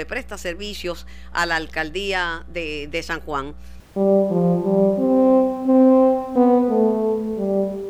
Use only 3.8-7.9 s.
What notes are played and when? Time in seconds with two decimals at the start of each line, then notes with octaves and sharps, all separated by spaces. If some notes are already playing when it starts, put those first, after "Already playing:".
3.96 G3
4.30 F3
4.64 G3
4.98 C4
5.67 C4
6.36 B3
6.70 A3
7.38 G3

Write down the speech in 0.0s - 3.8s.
presta servicios a la alcaldía de, de San Juan.